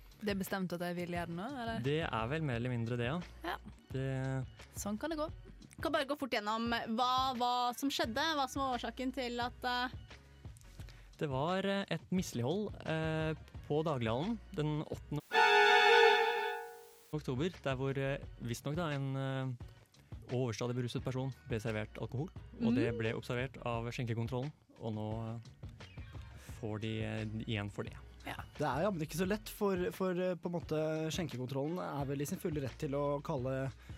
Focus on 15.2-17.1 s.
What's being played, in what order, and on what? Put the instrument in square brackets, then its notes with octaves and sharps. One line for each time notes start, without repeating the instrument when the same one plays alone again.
[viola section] G#4 A#4 F#5 G#5 A5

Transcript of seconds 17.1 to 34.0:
oktober, der hvor eh, visstnok en eh, overstadig beruset person ble servert alkohol. Og det Mm. ble observert av skjenkekontrollen, og nå eh, får de igjen for det. Det er jammen ikke så lett, for, for på en måte skjenkekontrollen er vel i sin fulle rett til å kalle